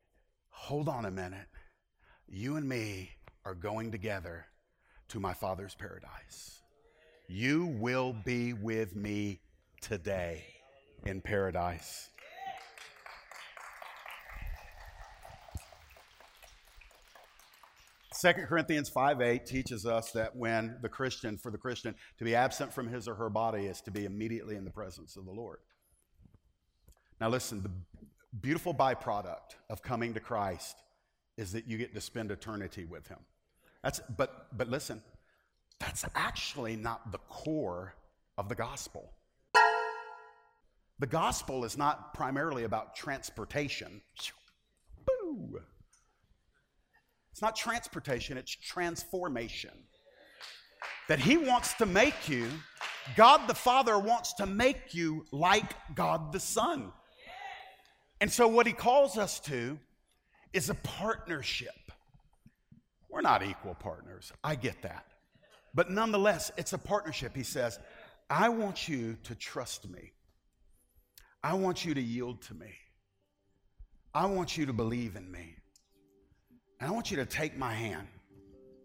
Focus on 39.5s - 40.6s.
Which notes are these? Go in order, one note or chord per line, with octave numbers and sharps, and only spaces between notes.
A4 B4 F5 G#5 A#5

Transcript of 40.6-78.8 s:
The gospel is not primarily about transportation. Boo! It's not transportation, it's transformation. That He wants to make you, God the Father wants to make you like God the Son. And so, what He calls us to is a partnership. We're not equal partners, I get that. But nonetheless, it's a partnership. He says, I want you to trust me. I want you to yield to me. I want you to believe in me. And I want you to take my hand.